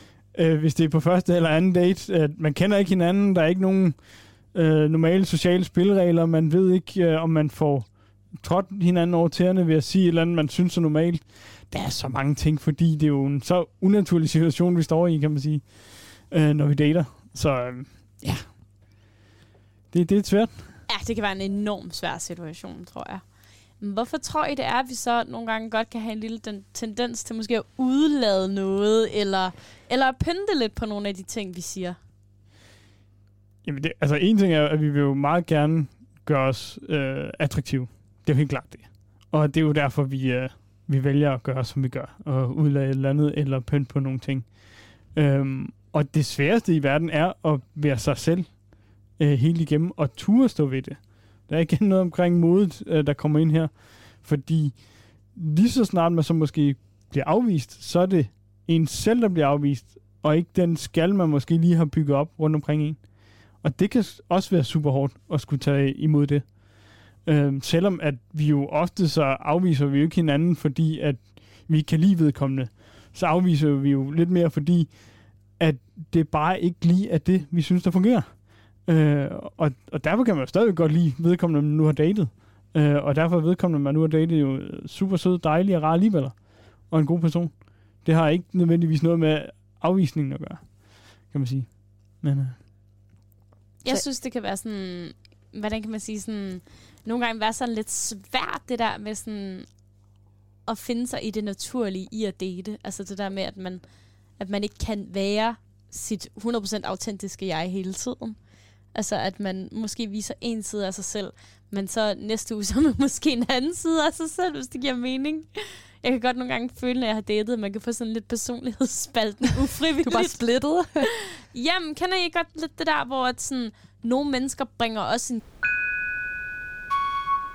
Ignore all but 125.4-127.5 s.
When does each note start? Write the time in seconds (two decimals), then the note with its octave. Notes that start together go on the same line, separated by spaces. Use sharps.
125.63 F#6 G#6 D#7
126.90 C#6